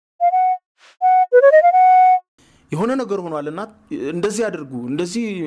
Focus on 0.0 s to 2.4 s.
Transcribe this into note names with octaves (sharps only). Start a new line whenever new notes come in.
F5
F#5
F#5
B4
C#5
D#5
F5
F#5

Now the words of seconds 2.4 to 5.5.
የሆነ ነገር ሆኗልና እንደዚህ አድርጉ እንደዚህ